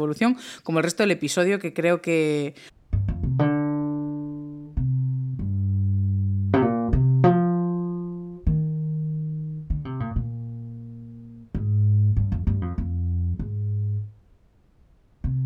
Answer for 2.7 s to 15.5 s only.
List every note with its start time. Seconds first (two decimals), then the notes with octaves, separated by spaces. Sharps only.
2.93 G2
3.08 F2
3.23 C3
3.39 D3
4.77 C3
5.39 G2
6.53 C3
6.62 A#2
6.93 C3
7.24 F3
8.47 D#3
9.70 D3
9.85 C3
10.00 A#2
10.16 A#2
11.55 G#2
12.17 G2
12.32 F2
12.47 G2
12.62 F2
12.78 F2
13.39 G#2
15.24 C3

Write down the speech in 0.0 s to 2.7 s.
evolución, como el resto del episodio, que creo que,